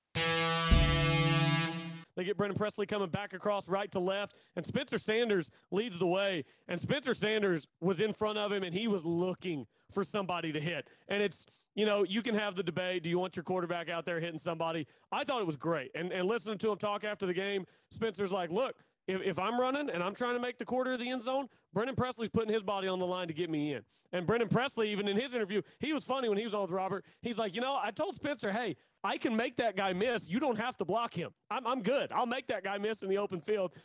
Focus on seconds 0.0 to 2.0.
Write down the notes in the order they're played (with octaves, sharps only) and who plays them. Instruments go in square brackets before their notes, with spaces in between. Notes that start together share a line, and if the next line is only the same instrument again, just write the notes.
[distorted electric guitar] E3
[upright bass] D3